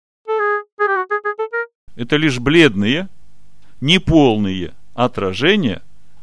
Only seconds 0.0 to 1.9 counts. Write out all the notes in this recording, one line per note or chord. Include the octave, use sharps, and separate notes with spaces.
A4
G#4
G#4
G4
F#4
G#4
G#4
A4
A#4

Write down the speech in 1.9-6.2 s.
Это лишь бледные, неполные отражения